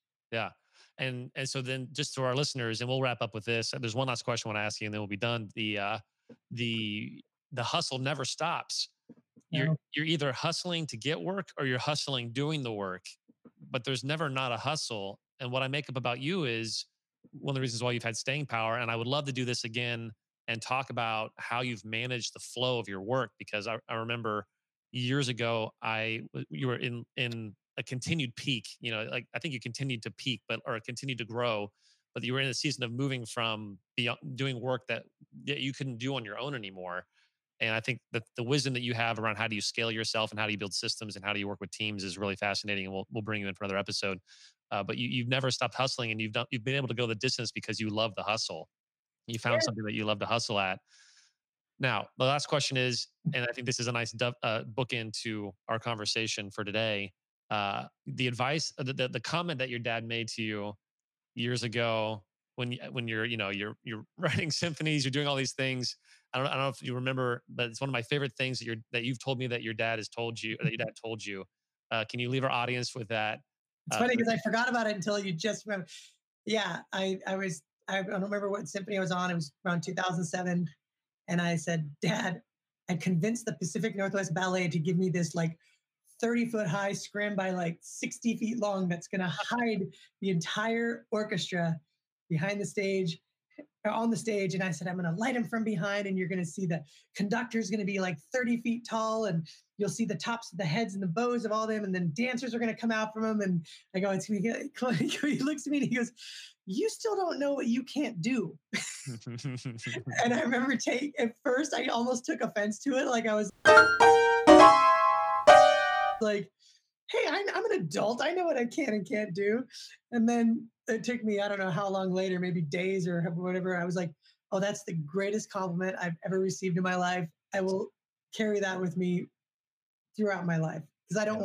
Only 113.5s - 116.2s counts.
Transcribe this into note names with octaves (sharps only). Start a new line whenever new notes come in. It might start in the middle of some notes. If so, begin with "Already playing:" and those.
A4 D#5 G6
F6
A#4 G5
D#4 F#4 D5
E5 G#5 C6 C#6 E6
D5 D#5 F#5 G5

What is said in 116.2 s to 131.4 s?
like hey, I, I'm an adult. I know what I can and can't do. And then it took me, I don't know how long later, maybe days or whatever. I was like, oh, that's the greatest compliment I've ever received in my life. I will carry that with me throughout my life because I don't yeah.